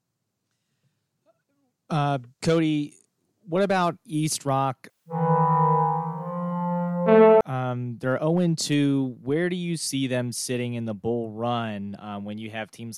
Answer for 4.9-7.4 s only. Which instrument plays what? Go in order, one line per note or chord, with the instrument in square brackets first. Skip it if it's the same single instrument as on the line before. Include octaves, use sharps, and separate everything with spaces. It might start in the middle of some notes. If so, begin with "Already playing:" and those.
[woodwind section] D#3 E3
F3
[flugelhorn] A3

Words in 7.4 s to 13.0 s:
Um, they're 0 2. Where do you see them sitting in the bull run um, when you have teams